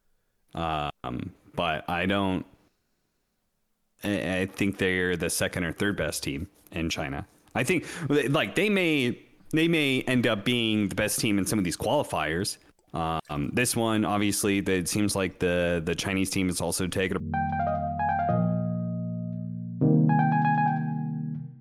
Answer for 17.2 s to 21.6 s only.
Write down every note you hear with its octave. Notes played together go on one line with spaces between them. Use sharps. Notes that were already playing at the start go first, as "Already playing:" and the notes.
Already playing: F2 D#3 G3 A#3
G5
G5
F5
D#5
F5
G#5
G5
F5
A#2 F3 A#3 D#5
C3 D#3 G3 A#3
G#5
G5
G#5
G#5
G#5
G5